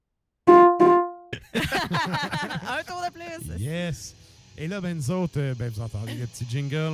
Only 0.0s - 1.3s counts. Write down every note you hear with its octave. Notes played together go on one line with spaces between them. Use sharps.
F4
F4